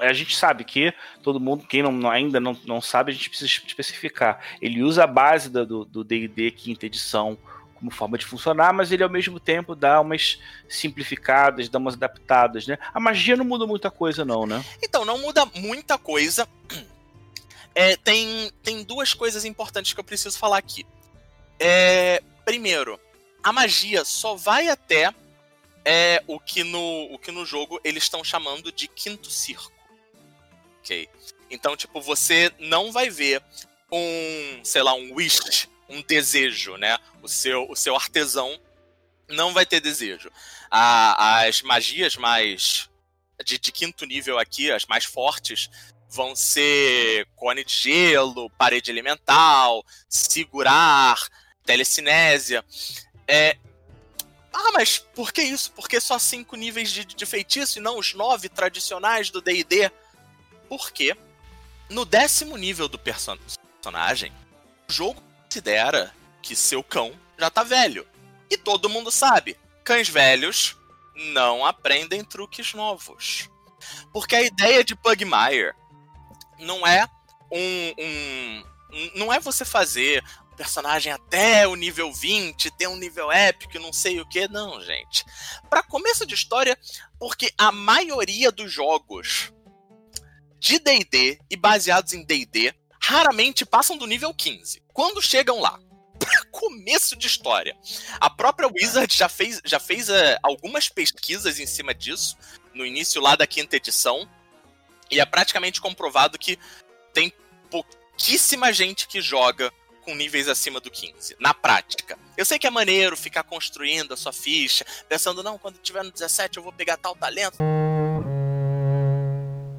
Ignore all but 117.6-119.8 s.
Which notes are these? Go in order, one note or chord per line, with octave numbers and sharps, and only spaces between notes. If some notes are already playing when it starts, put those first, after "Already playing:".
Already playing: D#3
C#3